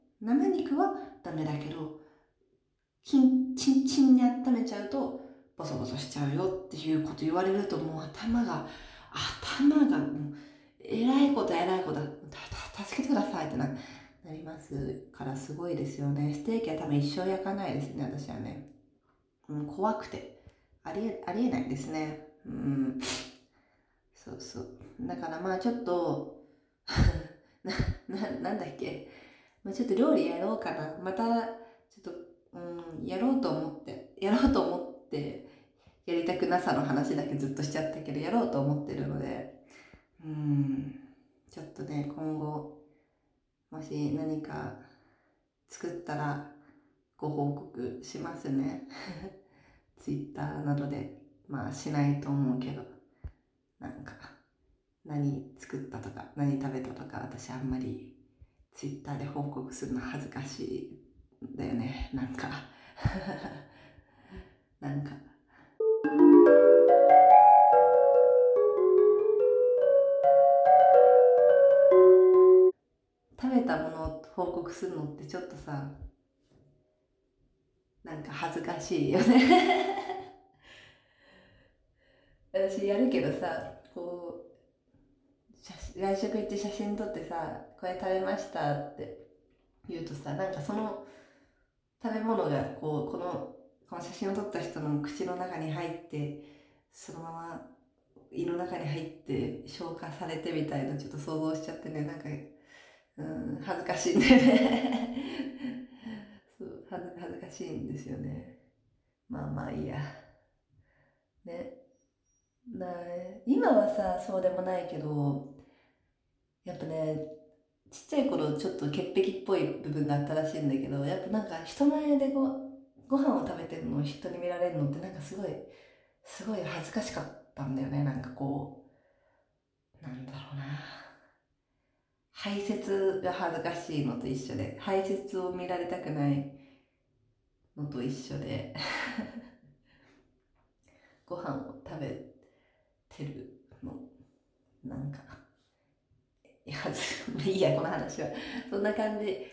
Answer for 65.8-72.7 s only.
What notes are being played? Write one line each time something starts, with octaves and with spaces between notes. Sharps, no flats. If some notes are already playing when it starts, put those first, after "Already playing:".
Already playing: A4
D4
F4
G#4
B4 D5
C#5 F5
D5 F#5
F5 G#5
B4 D5
C#5
B4
G#4
F#4
G#4
A4
B4
D5
C#5
C#5 F5
D5 F#5
C#5 F5
B4 D5
D5
C#5
C#5
F#4
F#4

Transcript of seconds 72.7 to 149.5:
食べたものを報告するのってちょっとさ、なんか恥ずかしいよね私やるけどさ、こう、外食行って写真撮ってさ、これ食べましたって言うとさ、なんかその食べ物がこう、この、この写真を撮った人の口の中に入って、そのまま胃の中に入って消化されてみたいなちょっと想像しちゃってね、なんか、うん、恥ずかしいんだよねそう。恥ずかしいんですよね。まあまあいいや。ね。な今はさ、そうでもないけど、やっぱね、ちっちゃい頃ちょっと潔癖っぽい部分があったらしいんだけど、やっぱなんか人前でごご飯を食べてるのを人に見られるのってなんかすごい、すごい恥ずかしかったんだよね。なんかこう、なんだろうな。排泄が恥ずかしいのと一緒で、排泄を見られたくないのと一緒でご飯を食べてるの、なんか、いや、いいや、この話は。そんな感じ。